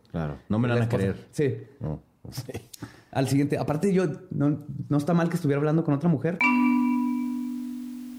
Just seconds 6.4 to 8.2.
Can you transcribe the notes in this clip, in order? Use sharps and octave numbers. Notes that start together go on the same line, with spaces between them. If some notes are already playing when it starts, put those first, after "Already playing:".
B3 D4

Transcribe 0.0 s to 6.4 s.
Claro, no me la van a creer. Sí. No, sí. Al siguiente, aparte yo, no, no está mal que estuviera hablando con otra mujer.